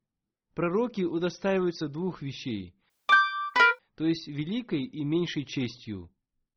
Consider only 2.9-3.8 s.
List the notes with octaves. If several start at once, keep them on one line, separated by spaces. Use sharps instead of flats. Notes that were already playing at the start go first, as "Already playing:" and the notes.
D6 G6
A#4 B4